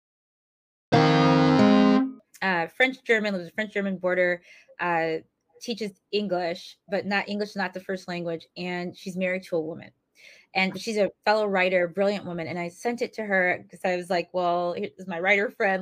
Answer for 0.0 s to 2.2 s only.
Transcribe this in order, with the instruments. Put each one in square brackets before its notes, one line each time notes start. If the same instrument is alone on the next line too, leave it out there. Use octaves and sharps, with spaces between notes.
[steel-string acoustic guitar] D#3 [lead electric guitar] C4 F5
[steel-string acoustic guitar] G#3